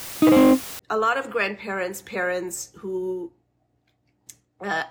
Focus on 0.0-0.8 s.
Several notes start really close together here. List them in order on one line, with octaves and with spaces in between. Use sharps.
D#4 B4 C5 C4